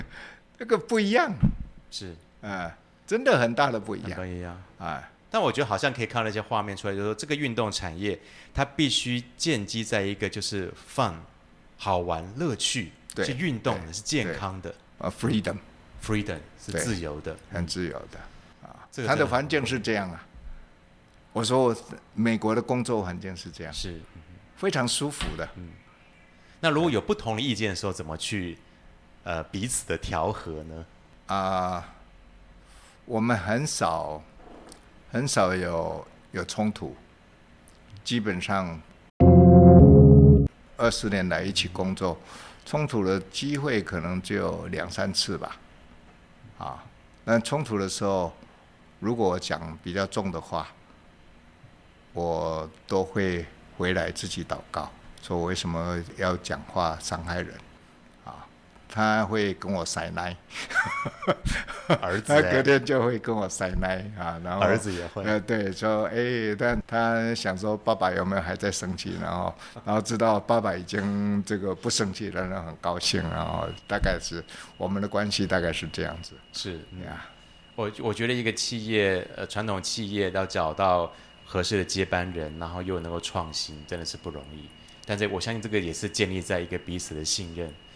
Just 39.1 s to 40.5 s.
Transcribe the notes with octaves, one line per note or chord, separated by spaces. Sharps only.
F2 C3 F#3 C4 F4
D#2 C#3 G#3